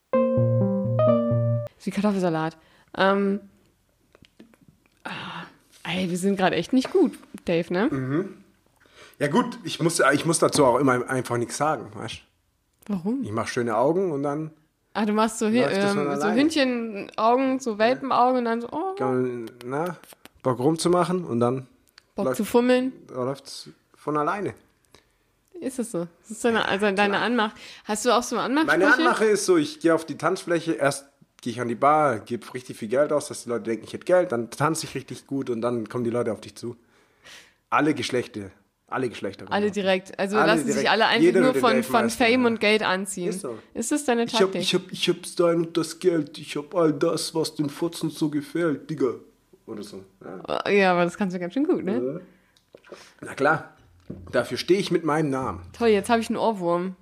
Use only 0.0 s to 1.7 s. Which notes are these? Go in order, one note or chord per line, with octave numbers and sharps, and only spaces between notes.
A#3 C5
A#2
G3
A#2
D#5
A#3 D5
A#2